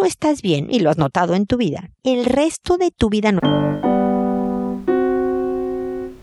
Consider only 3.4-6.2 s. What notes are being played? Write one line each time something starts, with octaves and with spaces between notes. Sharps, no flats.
G1 D4 G7
G3 B3 F#5
C4 F#4